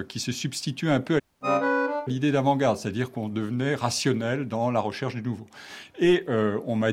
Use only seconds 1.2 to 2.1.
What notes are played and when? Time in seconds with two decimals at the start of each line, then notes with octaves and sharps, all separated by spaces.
1.44 C#3 G3 C4 D#6
1.61 C#4 B4
1.86 D4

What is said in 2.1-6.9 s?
l'idée d'avant-garde, c'est-à-dire qu'on devenait rationnel dans la recherche du nouveau. Et euh, on m'a